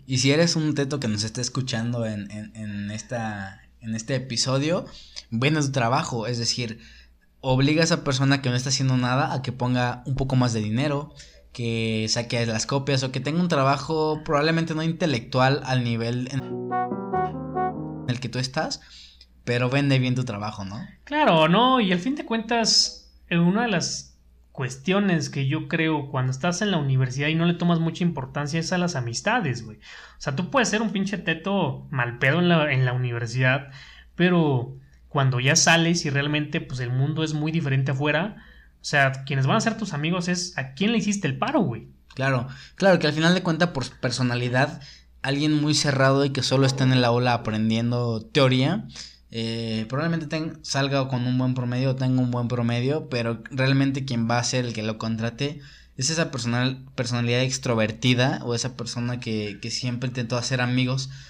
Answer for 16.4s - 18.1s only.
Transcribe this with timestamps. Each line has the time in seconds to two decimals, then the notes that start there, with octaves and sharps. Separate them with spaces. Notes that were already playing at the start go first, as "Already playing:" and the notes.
Already playing: B2 F#3
16.50 B2
16.70 B3 F#4
16.91 G3
17.13 D#2 F#4
17.33 C4
17.55 A3 F#4
17.76 D#3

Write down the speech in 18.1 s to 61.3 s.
el que tú estás, pero vende bien tu trabajo, ¿no? Claro, no, y al fin de cuentas, una de las cuestiones que yo creo cuando estás en la universidad y no le tomas mucha importancia es a las amistades, güey. O sea, tú puedes ser un pinche teto mal pedo en la, en la universidad, pero cuando ya sales y realmente pues el mundo es muy diferente afuera, o sea, quienes van a ser tus amigos es a quién le hiciste el paro, güey. Claro, claro que al final de cuentas por personalidad, alguien muy cerrado y que solo está en el aula aprendiendo teoría, eh, probablemente salga con un buen promedio o tenga un buen promedio, pero realmente quien va a ser el que lo contrate es esa personal, personalidad extrovertida o esa persona que, siempre intentó hacer amigos